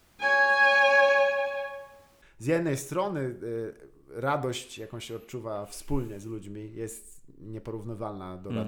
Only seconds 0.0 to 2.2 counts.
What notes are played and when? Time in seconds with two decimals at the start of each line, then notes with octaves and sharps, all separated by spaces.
0.20 C#5 G#5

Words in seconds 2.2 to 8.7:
z jednej strony y, radość, jaką się odczuwa wspólnie z ludźmi, jest nieporównywalna do Mhm.